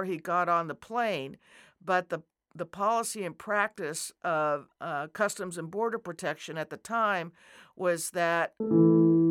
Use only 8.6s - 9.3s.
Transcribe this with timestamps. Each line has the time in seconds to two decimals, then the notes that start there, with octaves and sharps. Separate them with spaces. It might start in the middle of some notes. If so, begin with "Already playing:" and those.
Already playing: A3
8.71 E3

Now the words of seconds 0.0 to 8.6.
he got on the plane. But the the policy and practice of uh, Customs and Border Protection at the time was that